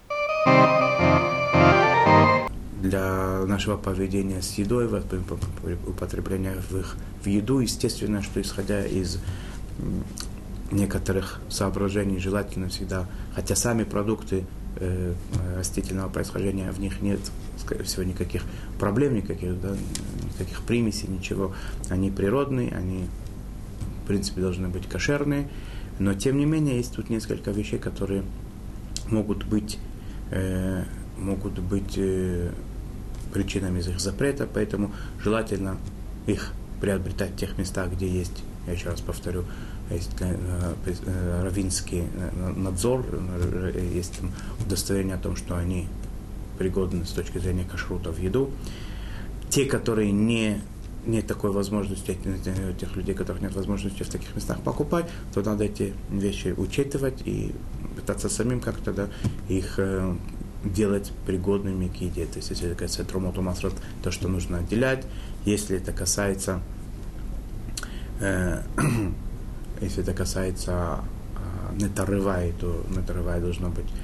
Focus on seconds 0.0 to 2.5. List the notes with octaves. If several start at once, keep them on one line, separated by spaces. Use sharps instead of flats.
D5
D#5
C3 D#3 G3 C4 D5
D#5
D5
F2 C3 D#3
F2 C3 D#3
F4
G4
A4
A#4
G2 D#3 A#3 C5
C5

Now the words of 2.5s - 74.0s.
для нашего поведения с едой, употребления в их в еду, естественно, что исходя из некоторых соображений желательно всегда, хотя сами продукты э, растительного происхождения, в них нет, скорее всего, никаких проблем, никаких, да, никаких примесей, ничего. Они природные, они, в принципе, должны быть кошерные, но, тем не менее, есть тут несколько вещей, которые могут быть, э, могут быть э, причинами их запрета, поэтому желательно их приобретать в тех местах, где есть я еще раз повторю, есть э, э, равинский э, надзор, есть удостоверение о том, что они пригодны с точки зрения кашрута в еду. Те, которые не нет такой возможности, тех людей, которых нет возможности в таких местах покупать, то надо эти вещи учитывать и пытаться самим как-то да, их делать пригодными к еде. То есть, если это касается трумоту то, что нужно отделять. Если это касается Э, если это касается нетарывай, то нетарывай должно быть